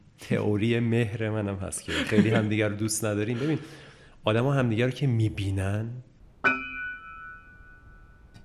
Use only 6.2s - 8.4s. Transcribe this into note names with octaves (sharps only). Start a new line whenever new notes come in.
E6 F#6 D7 D#7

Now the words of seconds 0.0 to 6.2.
تئوری مهر منم هست که خیلی همدیگر رو دوست نداریم. ببین آدما همدیگر رو که می‌بینن